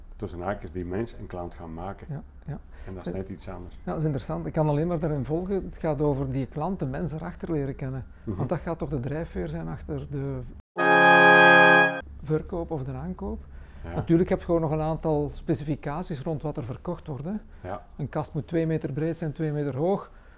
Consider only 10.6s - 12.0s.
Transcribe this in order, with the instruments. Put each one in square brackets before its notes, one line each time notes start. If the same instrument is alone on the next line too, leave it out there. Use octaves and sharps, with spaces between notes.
[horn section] C#3 F3 G#4 D#5 G5 G#5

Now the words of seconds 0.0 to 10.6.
tussen haakjes die mens een klant gaan maken. Ja. Ja. En dat is net iets anders. Ja, dat is interessant. Ik kan alleen maar daarin volgen. Het gaat over die klant, de mens erachter leren kennen. Mhm. Want dat gaat toch de drijfveer zijn achter de